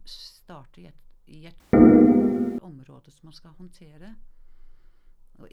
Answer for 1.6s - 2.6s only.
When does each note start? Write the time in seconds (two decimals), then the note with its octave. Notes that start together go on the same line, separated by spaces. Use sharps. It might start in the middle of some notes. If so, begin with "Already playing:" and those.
1.73 G#3 A#3 B3 D#4 F4 G4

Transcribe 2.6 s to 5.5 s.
område som man skal håndtere, og